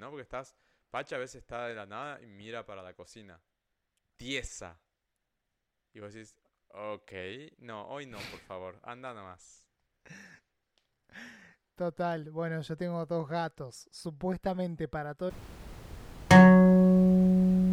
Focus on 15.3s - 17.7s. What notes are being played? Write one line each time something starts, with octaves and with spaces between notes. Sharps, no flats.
F#3